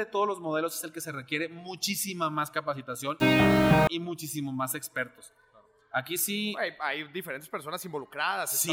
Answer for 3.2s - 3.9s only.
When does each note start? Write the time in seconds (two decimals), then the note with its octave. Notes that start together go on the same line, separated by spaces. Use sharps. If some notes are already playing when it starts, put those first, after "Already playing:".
Already playing: C3 G3 D#4
3.39 C2
3.71 D#3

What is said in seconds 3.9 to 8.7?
y muchísimo más expertos. Aquí sí... Hay, hay diferentes personas involucradas. Está